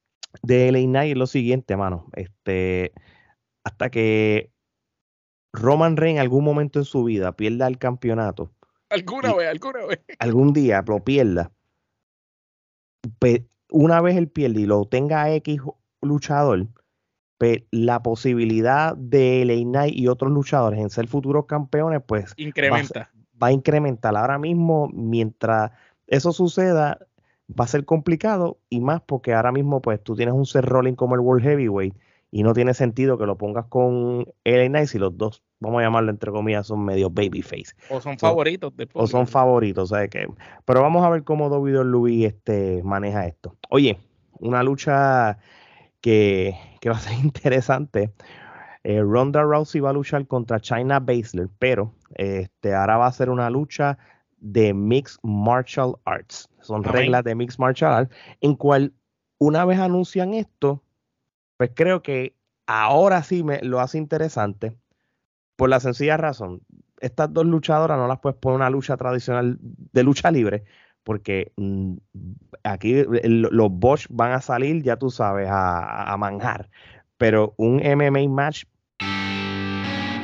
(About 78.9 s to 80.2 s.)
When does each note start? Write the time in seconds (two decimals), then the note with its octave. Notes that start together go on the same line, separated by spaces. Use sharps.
79.01 G2 G4 A4
79.84 A#2 C#4